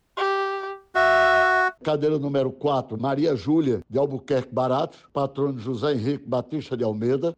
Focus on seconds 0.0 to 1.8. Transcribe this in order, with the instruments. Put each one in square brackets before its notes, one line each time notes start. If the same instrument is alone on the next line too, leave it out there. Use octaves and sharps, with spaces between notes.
[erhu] G4
[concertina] F#4 [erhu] E5